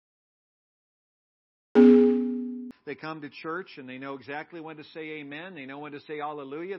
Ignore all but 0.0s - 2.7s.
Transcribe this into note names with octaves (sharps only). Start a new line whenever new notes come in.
B3 C#4 G#4